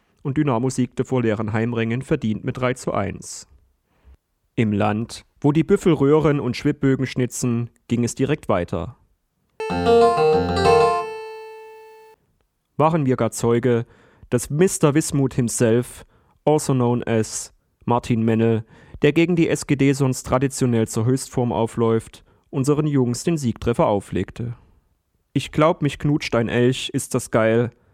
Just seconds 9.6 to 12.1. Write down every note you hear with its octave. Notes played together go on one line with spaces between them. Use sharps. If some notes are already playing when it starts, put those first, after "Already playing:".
Already playing: A4
F2
A#3
F4
D#3
F2
F2
G4
D#3 F4 A4
F4